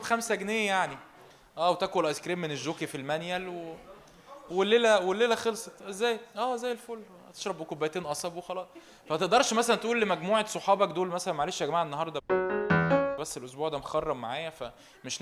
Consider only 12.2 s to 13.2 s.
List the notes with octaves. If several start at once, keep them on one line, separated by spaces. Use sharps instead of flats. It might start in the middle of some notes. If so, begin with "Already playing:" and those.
F#3
G#3
E2
C#4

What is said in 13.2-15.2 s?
بس الأسبوع ده مخرم معايا فمش